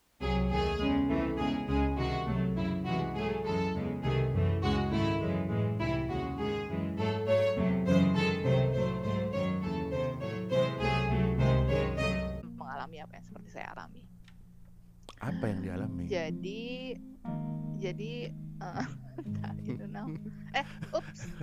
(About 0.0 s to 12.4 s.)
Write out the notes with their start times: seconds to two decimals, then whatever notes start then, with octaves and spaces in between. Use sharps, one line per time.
0.21 C2 C3 F#3 G#4
0.50 D#2 D#3 A3 G#4
0.80 E2 C#3 G#3
1.09 C2 C3 E3 A3
1.38 E2 C#3 G#3 G#4
1.68 C#2 C#3 G#3 G#4
1.97 C2 C3 D#3 G#3 F#4
2.27 C2 C3 F#3 A3
2.56 F#2 C#3 E3 E4
2.85 C2 C3 E3 G#3 F#4
3.15 G#2 F#3 A3 G#4
3.44 F#2 E3 G#3 A4
3.74 E2 C#3 G#3
4.03 C2 C3 D#3 A3 G#4
4.33 F#2 E3 A3
4.62 C#2 C#3 G#3 F#4
4.91 G#2 D#3 A3 E4
5.21 F#2 C#3 E3 G#3
5.50 A2 E3 G#3
5.79 C2 C3 E3 E4
6.09 D#2 C#3 G#3 F#4
6.38 G#2 D#3 G#3 G#4
6.68 F#2 E3 G#3
6.97 G#2 F#3 A3 A4
7.27 G#2 F#3 A3 C#5
7.56 E2 C3 F#3 A3
7.85 F#2 C#3 E3 G#3 C5
8.15 F#2 D#3 G#3 A4
8.44 C2 C3 D#3 F#3 A3 C5
8.74 A2 F#3 A3 C5
9.03 G#2 F#3 A3 C5
9.33 F#2 D#3 F#3 C#5
9.62 D#2 C#3 E3 A3 A4
9.91 E2 C3 D#3 C5
10.21 A2 F#3 A3 C#5
10.50 E2 C3 E3 G#3 C5
10.79 C2 C3 F#3 A3 G#4
11.09 C#2 C3 F#3 A3
11.39 C2 C3 D#3 G#3 C5
11.68 F#2 D#3 G#3 C#5
11.97 C2 C3 F#3 A3 D#5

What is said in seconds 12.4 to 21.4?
mengalami apa yang seperti saya alami apa yang dialami jadi jadi uh, I don't know. eh ups